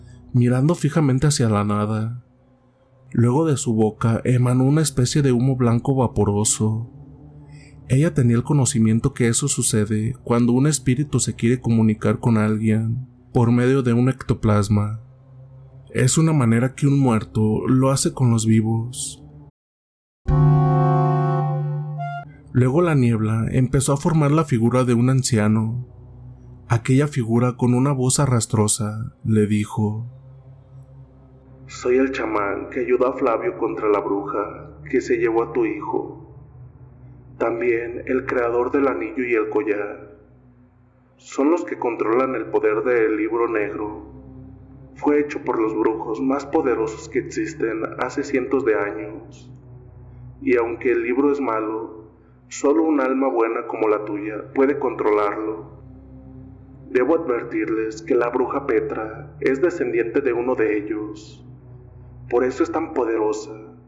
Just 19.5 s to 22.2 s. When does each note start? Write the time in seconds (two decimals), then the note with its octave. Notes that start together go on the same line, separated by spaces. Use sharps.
20.28 D3 F3 C4 F#4
21.99 F5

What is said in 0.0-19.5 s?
mirando fijamente hacia la nada. Luego de su boca emanó una especie de humo blanco vaporoso. Ella tenía el conocimiento que eso sucede cuando un espíritu se quiere comunicar con alguien por medio de un ectoplasma. Es una manera que un muerto lo hace con los vivos.